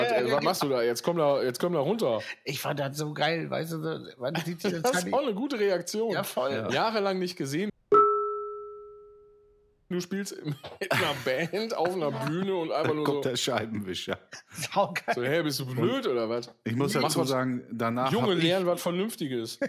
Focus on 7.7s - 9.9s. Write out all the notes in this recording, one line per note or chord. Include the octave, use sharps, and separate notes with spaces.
G#4 E6